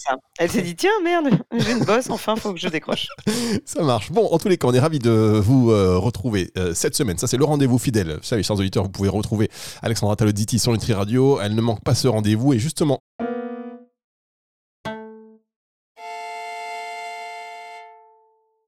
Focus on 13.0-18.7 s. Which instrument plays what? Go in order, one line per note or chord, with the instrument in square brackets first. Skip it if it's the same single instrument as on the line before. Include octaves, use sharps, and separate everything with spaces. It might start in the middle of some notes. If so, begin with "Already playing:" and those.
[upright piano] A#3 B3
[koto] A3
[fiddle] A4 F5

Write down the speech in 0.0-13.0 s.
ça. Elle s'est dit tiens merde, j'ai une bosse. Enfin, faut que je décroche. ça marche. Bon, en tous les cas, on est ravis de vous euh, retrouver cette semaine. Ça, c'est le rendez-vous fidèle fidèle. Vous chers auditeurs, vous pouvez retrouver Alexandra Taloditi sur Nutri Radio. Elle ne manque pas ce rendez-vous. Et justement,